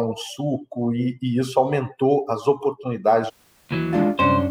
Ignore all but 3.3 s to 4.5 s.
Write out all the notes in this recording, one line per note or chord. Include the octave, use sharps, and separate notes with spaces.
D#2 E3 F#3
G#3 D4 F4
C2 F#2 C#4 D4 C5